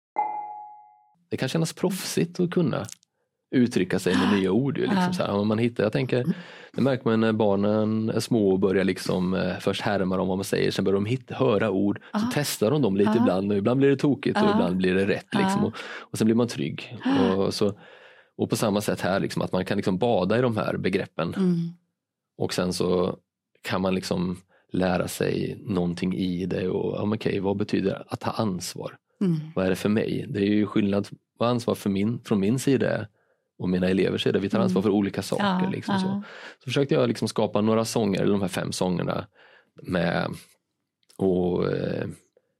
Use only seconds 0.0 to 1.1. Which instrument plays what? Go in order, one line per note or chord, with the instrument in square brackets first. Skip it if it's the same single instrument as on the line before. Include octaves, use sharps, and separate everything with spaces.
[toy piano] F#5 G#5